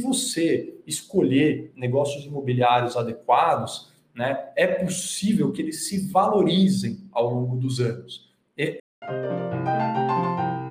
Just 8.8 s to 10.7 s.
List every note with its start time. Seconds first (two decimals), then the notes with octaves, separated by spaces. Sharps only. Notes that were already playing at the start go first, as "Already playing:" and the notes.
9.02 F5
9.07 C3 C5 D#5
9.23 A#4 D5
9.30 F3
9.36 A#4 D5
9.51 C2
9.66 D#5 G5
9.73 A3
9.79 F5 A5
9.94 C3 G5 A#5
10.09 A5 C6
10.16 F3
10.23 A5 C6
10.37 C2 G5 A#5